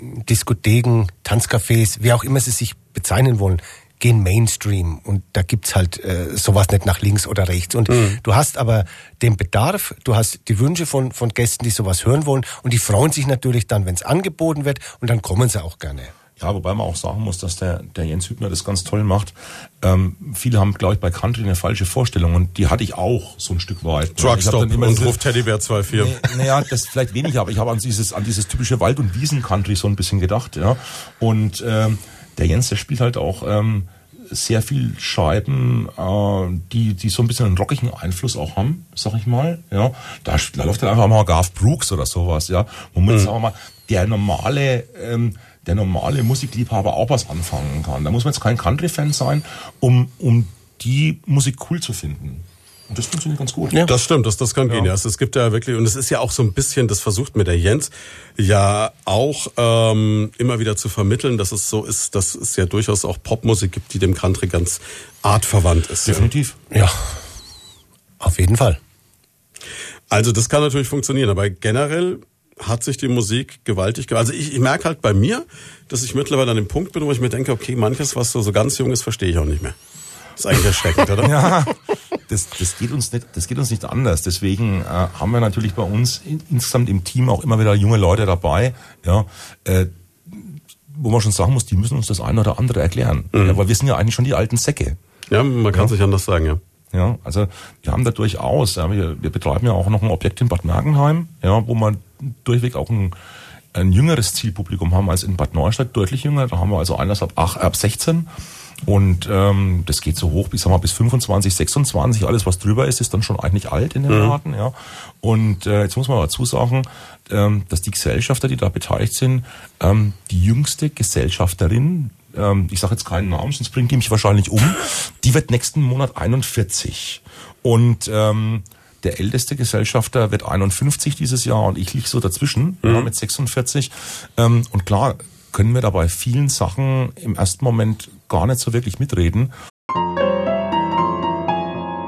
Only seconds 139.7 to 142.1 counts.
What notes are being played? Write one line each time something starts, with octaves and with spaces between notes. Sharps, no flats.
C6
F2 A#5
C#5
G3 C5
G3 E5
E3 A#5
A#5
F2 C6
E3 A#5
F2 G#5
F2